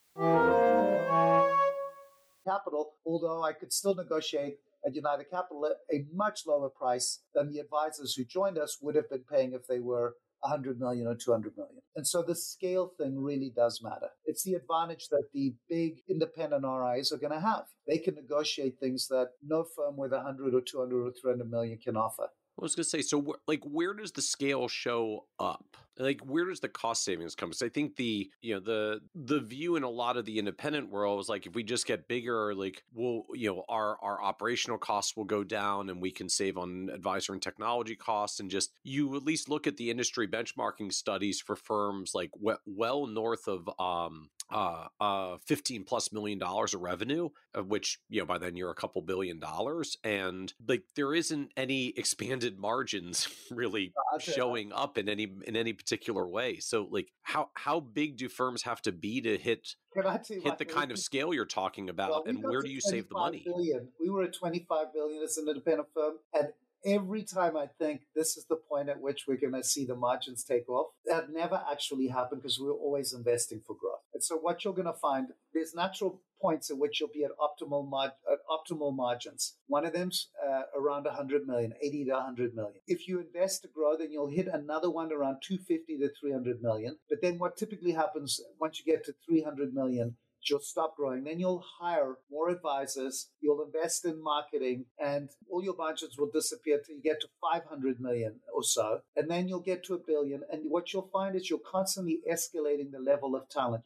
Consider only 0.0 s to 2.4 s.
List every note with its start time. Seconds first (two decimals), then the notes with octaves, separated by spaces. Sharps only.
0.18 E3 G4
0.33 F2 A#4
0.47 A#3 C5
0.62 G#2
0.77 G3
0.92 E3
1.06 E3 C#5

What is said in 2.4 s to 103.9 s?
Capital, although I could still negotiate at United Capital at a much lower price than the advisors who joined us would have been paying if they were 100 million or 200 million. And so the scale thing really does matter. It's the advantage that the big independent RIAs are going to have. They can negotiate things that no firm with 100 or 200 or 300 million can offer. I was going to say, so like, where does the scale show up? Like, where does the cost savings come? Because I think the you know the the view in a lot of the independent world is like, if we just get bigger, like, we'll you know our our operational costs will go down, and we can save on advisor and technology costs, and just you at least look at the industry benchmarking studies for firms like well north of um uh, uh, 15 plus million dollars of revenue, of which, you know, by then you're a couple billion dollars. And like there isn't any expanded margins really showing up in any, in any particular way. So like how, how big do firms have to be to hit, hit the kind of scale you're talking about? Well, and where do you save the money? Billion. We were at 25 billion as an independent firm. And every time I think this is the point at which we're going to see the margins take off, that never actually happened because we're always investing for growth. And so what you're going to find, there's natural points at which you'll be at optimal mar- at optimal margins. One of them's uh, around 100 million, 80 to 100 million. If you invest to grow, then you'll hit another one around 250 to 300 million. But then what typically happens once you get to 300 million, you'll stop growing. Then you'll hire more advisors, you'll invest in marketing, and all your budgets will disappear till you get to 500 million or so. And then you'll get to a billion. And what you'll find is you're constantly escalating the level of talent.